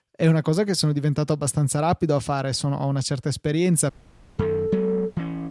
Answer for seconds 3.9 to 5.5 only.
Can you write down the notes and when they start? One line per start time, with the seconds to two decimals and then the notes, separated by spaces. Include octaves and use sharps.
4.39 F#2 D#3 A4
4.72 F#3 G#3 B3
5.16 E3 C#4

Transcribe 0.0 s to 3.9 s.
è una cosa che sono diventato abbastanza rapido a fare, sono, ho una certa esperienza,